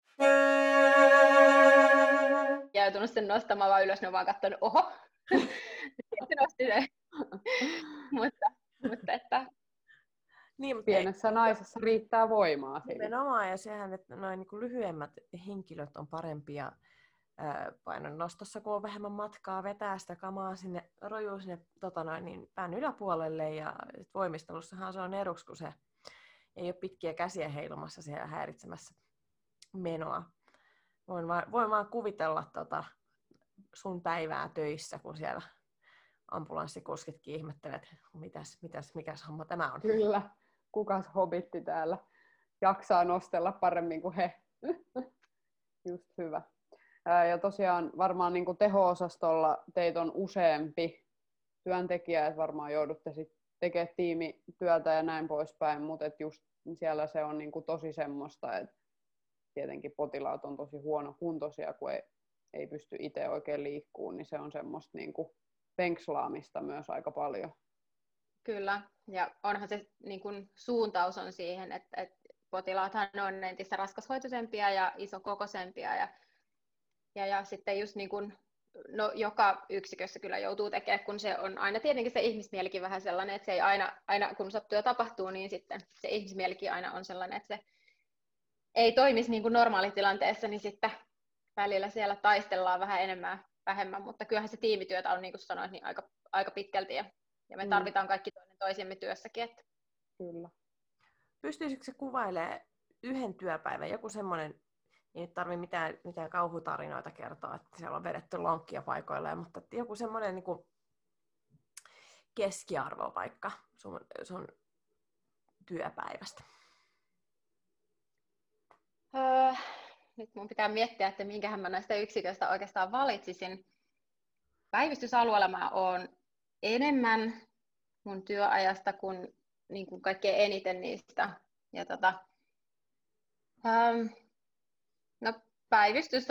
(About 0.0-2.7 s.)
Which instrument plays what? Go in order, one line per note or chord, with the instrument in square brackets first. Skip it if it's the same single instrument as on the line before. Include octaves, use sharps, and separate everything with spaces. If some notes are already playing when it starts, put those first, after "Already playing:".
[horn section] C#4 [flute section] C#5 D#5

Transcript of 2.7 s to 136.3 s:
ja joutunut sen nostamaan vaan ylös, ne on vaan katsonut, oho, sitten nosti sen. mutta, mutta että, niin, mutta Pienessä ei, naisessa riittää voimaa. Nimenomaan, ja sehän, että noin niin lyhyemmät henkilöt on parempia painon nostossa, kun on vähemmän matkaa, vetää sitä kamaa sinne, rojuu sinne tota noin, niin pään yläpuolelle, ja voimistelussahan se on eduksi, kun se ei ole pitkiä käsiä heilumassa siellä häiritsemässä menoa. Voin vaan, voin vaan kuvitella tota sun päivää töissä, kun siellä ambulanssikuskitkin ihmettelet, mitäs, mitäs, mikäs homma tämä on. Kyllä, kukas hobitti täällä jaksaa nostella paremmin kuin he. Just hyvä. Ja tosiaan varmaan niin kuin teho-osastolla teitä on useampi työntekijä, että varmaan joudutte sitten tekemään tiimityötä ja näin poispäin, mutta just siellä se on niin kuin tosi semmoista, että tietenkin potilaat on tosi huonokuntoisia, kun ei, ei pysty itse oikein liikkuun, niin se on semmoista niin kuin penkslaamista myös aika paljon. Kyllä, ja onhan se niin kuin suuntaus on siihen, että, että potilaathan on entistä raskashoitoisempia ja isokokoisempia, ja, ja, ja sitten just niin kuin no, joka yksikössä kyllä joutuu tekemään, kun se on aina tietenkin se ihmismielikin vähän sellainen, että se ei aina, aina kun sattuu ja tapahtuu, niin sitten se ihmismielikin aina on sellainen, että se ei toimisi niin kuin normaalitilanteessa, niin sitten välillä siellä taistellaan vähän enemmän vähemmän, mutta kyllähän se tiimityötä on, niin kuin sanoit, niin aika, aika pitkälti ja Ja me mm. tarvitaan kaikki toinen toisemme työssäkin. Että... Kyllä. Pystyisikö se kuvailemaan yhden työpäivän, joku semmoinen, ei nyt tarvitse mitään, mitään kauhutarinoita kertoa, että siellä on vedetty lonkkia paikoilleen, mutta joku semmoinen niin kuin keskiarvo vaikka sun, sun työpäivästä? Öö, nyt mun pitää miettiä, että minkähän mä näistä yksiköistä oikeastaan valitsisin. Päivystysalueella mä oon enemmän mun työajasta kuin, niin kuin kaikkein eniten niistä. Ja tota, öö, no, päivystys